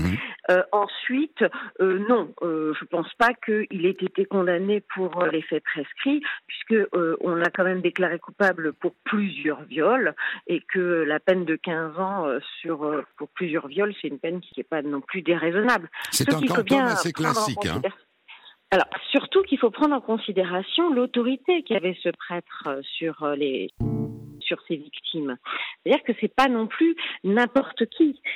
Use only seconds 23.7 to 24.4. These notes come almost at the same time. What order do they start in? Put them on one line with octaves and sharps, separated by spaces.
A#2 D3 A3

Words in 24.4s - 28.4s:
sur ses victimes. C'est-à-dire que c'est pas non plus n'importe qui.